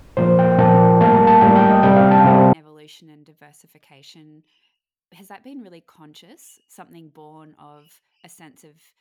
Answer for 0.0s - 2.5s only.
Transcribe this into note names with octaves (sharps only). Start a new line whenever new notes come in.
A#2 F3 A#3 C5
G5
A#2 F3 A#3 A5
A2 G3 A#3 A5
A#5
A5
A2 G3 A#3 G5
G5
D#5
C3 G3 C4 G5
F5
A5
C3 G3 C4